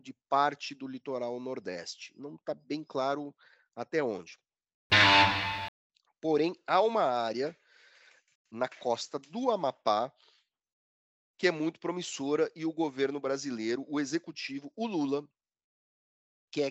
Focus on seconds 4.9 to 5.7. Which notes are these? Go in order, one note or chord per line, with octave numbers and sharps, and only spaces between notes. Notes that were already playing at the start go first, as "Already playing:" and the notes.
G#2
G2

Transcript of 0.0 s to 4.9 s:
de parte do litoral nordeste. Não está bem claro até onde.